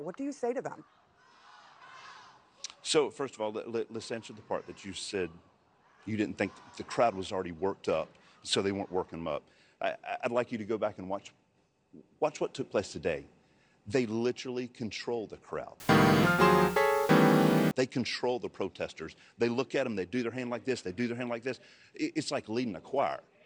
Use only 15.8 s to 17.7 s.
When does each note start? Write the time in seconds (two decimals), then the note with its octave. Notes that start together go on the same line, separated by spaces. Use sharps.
15.89 C#2 A2 D#3 G3 B3
16.23 F3 F4 F6
16.38 D#2 F3 F#3 G#4 C6 E7
16.76 G#4 A4 C#5 B6
17.09 D#3 E3 G3 A3 B3 C#4